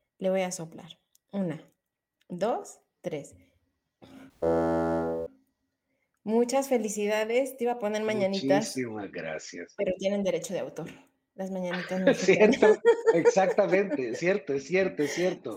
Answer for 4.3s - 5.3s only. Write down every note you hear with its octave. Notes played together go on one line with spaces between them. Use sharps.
E2